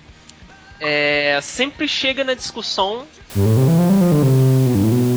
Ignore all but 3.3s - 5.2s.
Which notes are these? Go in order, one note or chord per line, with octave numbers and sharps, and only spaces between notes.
G2
A2
C3
E3
F3
G3
F3
D3
C3
B2
G2
A2
B2